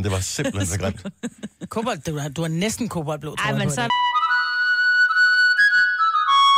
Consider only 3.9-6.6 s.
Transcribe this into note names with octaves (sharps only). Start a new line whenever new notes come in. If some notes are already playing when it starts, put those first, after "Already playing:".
Already playing: B5
D#6
E6
F#6
E6
F#6
G#6
F#6
E6
D#6
C#6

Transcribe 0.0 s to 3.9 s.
Det var simpelthen så grimt. Kobold, du, har- du har næsten koboldblod, tror Ej, men på så i det.